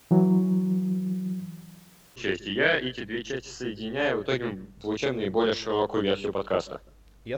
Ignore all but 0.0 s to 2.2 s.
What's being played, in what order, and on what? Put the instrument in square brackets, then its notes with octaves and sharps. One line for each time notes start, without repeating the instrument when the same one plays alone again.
[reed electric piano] E3 F#3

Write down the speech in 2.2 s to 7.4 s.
часть, и я эти две части соединяю, в итоге мы получаем наиболее широкую версию подкаста. Я